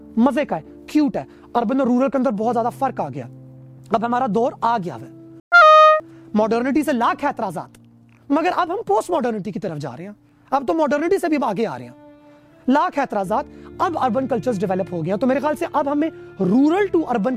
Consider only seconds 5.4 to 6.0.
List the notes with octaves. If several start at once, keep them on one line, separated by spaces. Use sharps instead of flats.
F5
D#5